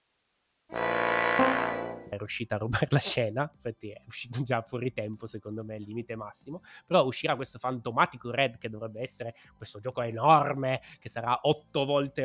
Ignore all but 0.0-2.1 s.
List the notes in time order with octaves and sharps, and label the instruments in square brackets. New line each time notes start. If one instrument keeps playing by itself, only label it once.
[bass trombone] A#1 [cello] E4 B4
[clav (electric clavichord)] C4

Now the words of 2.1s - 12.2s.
è riuscita a rubare la scena, infatti è uscito già fuori tempo secondo me, il limite massimo, però uscirà questo fantomatico Red che dovrebbe essere questo gioco enorme che sarà 8 volte